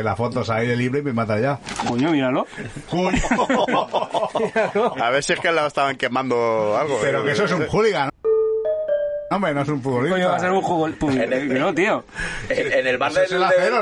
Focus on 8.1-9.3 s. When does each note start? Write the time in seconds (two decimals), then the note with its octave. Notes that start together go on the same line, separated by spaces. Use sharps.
8.25 A4
8.65 D#5
8.88 D5